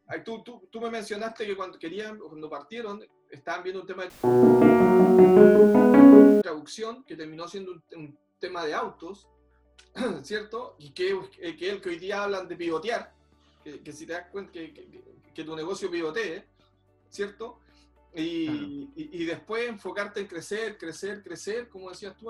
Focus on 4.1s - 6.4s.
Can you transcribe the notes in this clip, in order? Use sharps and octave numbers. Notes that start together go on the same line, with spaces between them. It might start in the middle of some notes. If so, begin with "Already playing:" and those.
B2
A#3
A#3
F#3
F#3
F#3
G#3
G#3
B3
C#4
G#3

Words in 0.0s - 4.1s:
Tú, tú, tú, me mencionaste que cuando, querían, cuando partieron estaban viendo un tema de